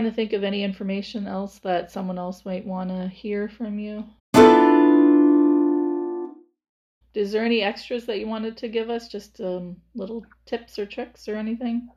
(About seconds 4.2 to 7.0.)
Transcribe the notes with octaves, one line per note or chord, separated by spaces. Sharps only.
B3 D4 E4 F4 A4 B4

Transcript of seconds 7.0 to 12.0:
Is there any extras that you wanted to give us? Just um, little tips or tricks or anything?